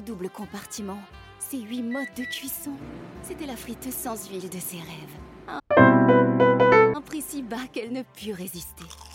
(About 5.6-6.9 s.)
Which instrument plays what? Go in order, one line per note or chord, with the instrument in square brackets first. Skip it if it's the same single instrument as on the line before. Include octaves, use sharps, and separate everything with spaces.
[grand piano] D5
B2 G3 C4 E4 C5
B4
B4
B4
A4